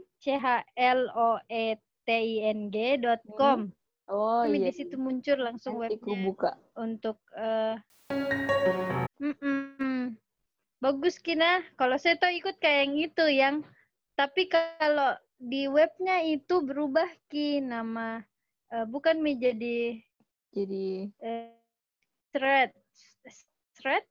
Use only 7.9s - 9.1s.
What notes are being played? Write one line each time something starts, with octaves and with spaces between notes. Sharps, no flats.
C#4
A#6
C#5
F#3
F1